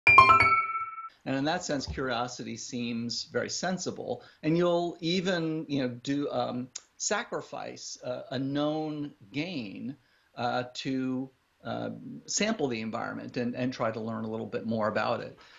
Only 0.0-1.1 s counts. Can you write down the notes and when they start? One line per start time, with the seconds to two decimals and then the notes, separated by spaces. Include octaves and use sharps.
0.07 D7
0.18 C6
0.29 E6
0.40 C#7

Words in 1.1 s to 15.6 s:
And in that sense, curiosity seems very sensible. And you'll even, you know, do um, sacrifice a known gain uh, to uh, sample the environment and, and try to learn a little bit more about it.